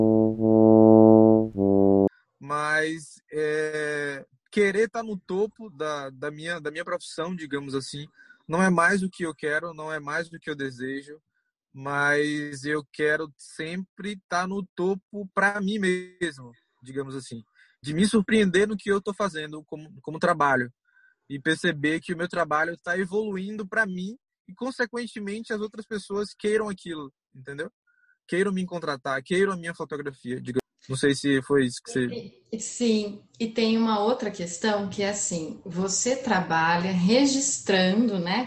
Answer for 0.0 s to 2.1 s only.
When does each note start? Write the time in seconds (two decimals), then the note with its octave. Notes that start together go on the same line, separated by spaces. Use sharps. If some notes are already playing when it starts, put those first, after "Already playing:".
Already playing: A2
0.37 A2
1.57 G2